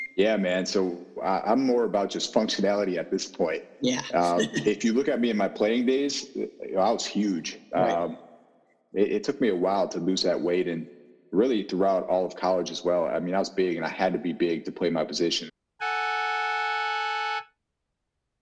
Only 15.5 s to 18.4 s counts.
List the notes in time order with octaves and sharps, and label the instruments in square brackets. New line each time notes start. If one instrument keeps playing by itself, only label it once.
[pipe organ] A4 F#5 G#5